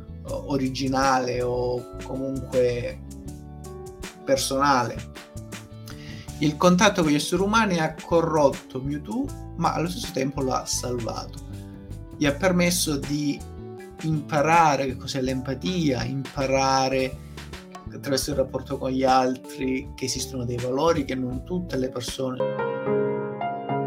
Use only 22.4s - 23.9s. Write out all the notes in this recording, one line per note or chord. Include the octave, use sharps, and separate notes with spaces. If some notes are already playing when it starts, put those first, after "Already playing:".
Already playing: C#3 G#3 C5
A#4
C#3 G#3 G#4
F5
C#3 G#3 F5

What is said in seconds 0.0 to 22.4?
originale o comunque personale il contatto con gli esseri umani ha corrotto Mewtwo, ma allo stesso tempo lo ha salvato. Gli ha permesso di imparare che cos'è l'empatia, imparare attraverso il rapporto con gli altri che esistono dei valori, che non tutte le persone